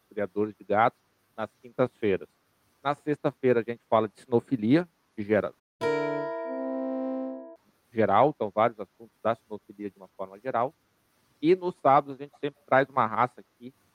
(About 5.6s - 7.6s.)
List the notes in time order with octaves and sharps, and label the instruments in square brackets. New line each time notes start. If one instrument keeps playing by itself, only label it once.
[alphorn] D3 [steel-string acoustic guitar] E4 A#4
[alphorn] C4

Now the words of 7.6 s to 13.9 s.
geral, então vários assuntos da sinofilia de uma forma geral. E nos sábados a gente sempre traz uma raça aqui